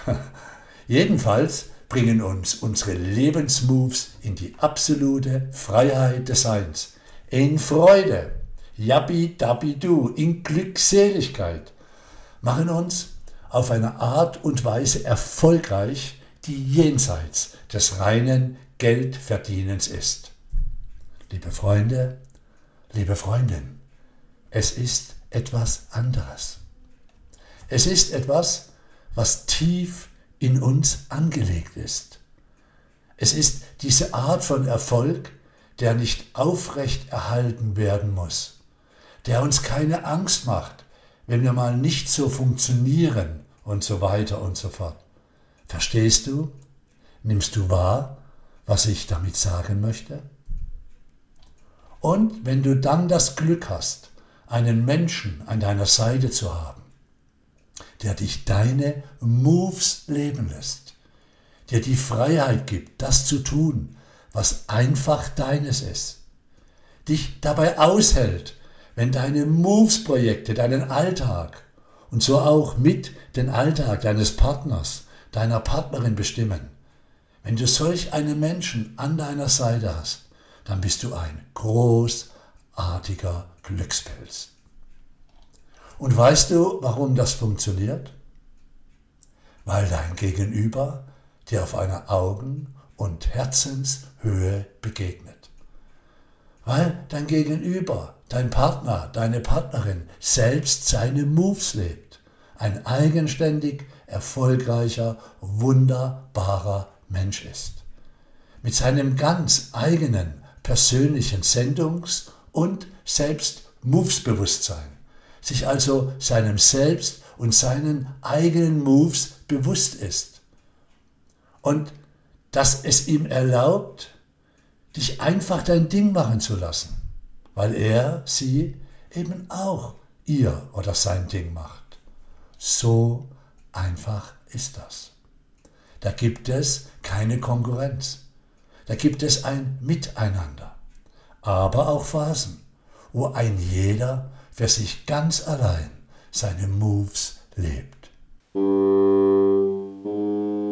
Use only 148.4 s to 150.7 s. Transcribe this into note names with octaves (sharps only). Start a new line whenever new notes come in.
G2
G#2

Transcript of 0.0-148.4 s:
Jedenfalls bringen uns unsere Lebensmoves in die absolute Freiheit des Seins, in Freude, Yabi Dabi Du, in Glückseligkeit, machen uns auf eine Art und Weise erfolgreich, die jenseits des reinen Geldverdienens ist. Liebe Freunde, liebe Freundin, es ist etwas anderes. Es ist etwas, was tief in uns angelegt ist. Es ist diese Art von Erfolg, der nicht aufrecht erhalten werden muss, der uns keine Angst macht, wenn wir mal nicht so funktionieren und so weiter und so fort. Verstehst du? Nimmst du wahr, was ich damit sagen möchte? Und wenn du dann das Glück hast, einen Menschen an deiner Seite zu haben, der dich deine Moves leben lässt, dir die Freiheit gibt, das zu tun, was einfach deines ist, dich dabei aushält, wenn deine Moves-Projekte deinen Alltag und so auch mit den Alltag deines Partners, deiner Partnerin bestimmen. Wenn du solch einen Menschen an deiner Seite hast, dann bist du ein großartiger Glückspilz. Und weißt du, warum das funktioniert? Weil dein Gegenüber dir auf einer Augen- und Herzenshöhe begegnet. Weil dein Gegenüber, dein Partner, deine Partnerin selbst seine Moves lebt. Ein eigenständig, erfolgreicher, wunderbarer Mensch ist. Mit seinem ganz eigenen persönlichen Sendungs- und Selbst-Moves-Bewusstsein sich also seinem Selbst und seinen eigenen Moves bewusst ist. Und dass es ihm erlaubt, dich einfach dein Ding machen zu lassen, weil er, sie eben auch ihr oder sein Ding macht. So einfach ist das. Da gibt es keine Konkurrenz. Da gibt es ein Miteinander, aber auch Phasen, wo ein jeder für sich ganz allein seine Moves lebt.